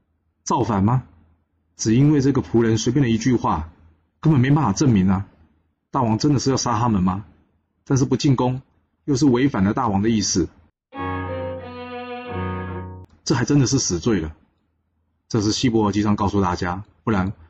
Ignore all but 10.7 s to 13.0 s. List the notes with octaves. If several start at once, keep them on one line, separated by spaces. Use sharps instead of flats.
F#2 D#3 F#3 C#4
C4
B3
F#2 D#3 F#3